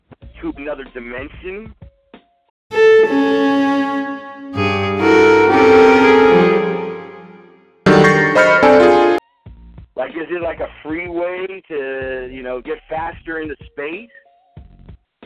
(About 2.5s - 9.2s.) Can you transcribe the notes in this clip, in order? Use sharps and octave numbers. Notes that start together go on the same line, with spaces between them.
A4
C#4
G2 G#4
E4 F#4 A4 A#4
C4 C#4 G4 A4 A#4
G#4 A4
F3 G3
D#3 F#3 G3 D4 G4 A4
C#6 G6 A6 A#6 C7
C5 D#5 B5 F6 G6 C#7
C4 D4 A4 D5 G#5
F4 G#4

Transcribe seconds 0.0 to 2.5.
to another dimension?